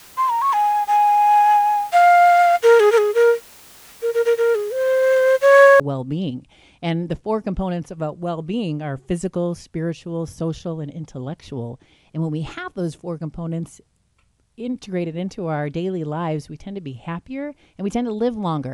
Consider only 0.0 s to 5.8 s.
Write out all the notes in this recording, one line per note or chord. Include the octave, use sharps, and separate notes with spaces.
C6
A#5
C#6
G#5
G#5
F5
A#4
G#4
A#4
G#4
A#4
A#4
A#4
A#4
A#4
G#4
C5
C#5